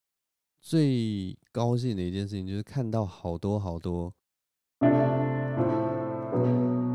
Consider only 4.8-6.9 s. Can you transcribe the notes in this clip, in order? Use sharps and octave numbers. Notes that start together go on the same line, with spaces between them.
C3 F3 A3 D4
A2 F3 A3 C4
B2 F#3 B3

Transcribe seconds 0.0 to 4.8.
最高兴的一件事情就是看到好多好多